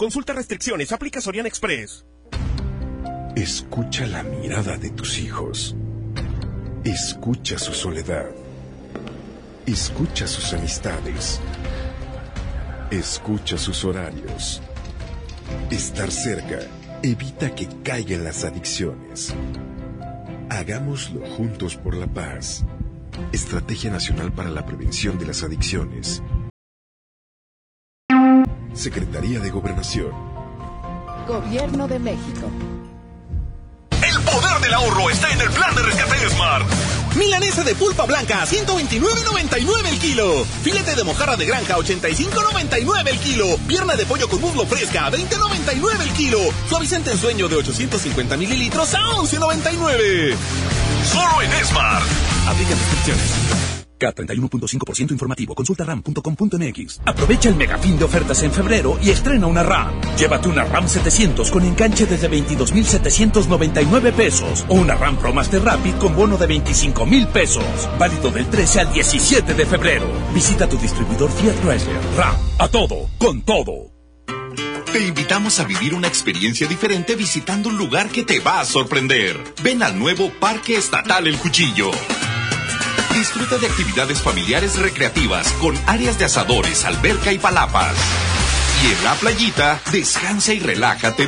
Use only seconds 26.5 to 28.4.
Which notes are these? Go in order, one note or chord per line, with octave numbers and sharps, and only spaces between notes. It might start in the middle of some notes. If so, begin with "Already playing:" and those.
C4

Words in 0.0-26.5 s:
consulta restricciones, aplica Soriana Express. Escucha la mirada de tus hijos. Escucha su soledad. Escucha sus amistades. Escucha sus horarios. Estar cerca evita que caigan las adicciones. Hagámoslo juntos por la paz. Estrategia Nacional para la Prevención de las Adicciones.